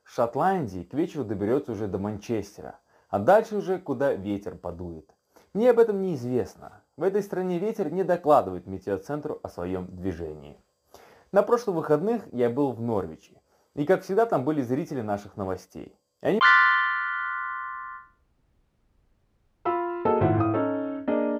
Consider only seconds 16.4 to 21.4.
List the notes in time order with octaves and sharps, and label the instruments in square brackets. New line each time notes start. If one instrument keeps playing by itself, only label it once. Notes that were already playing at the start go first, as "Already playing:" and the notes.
[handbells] C6 D6 F6 F#6 A6 B6
[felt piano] F4 F5 B5 E6
A#3 F#4 G#4 A4 D#5 A5
G#1 A2 F4 E5 F#5
A2 F5 D#6
C#4 D#4 A4
A#3 D4 G#4 D#5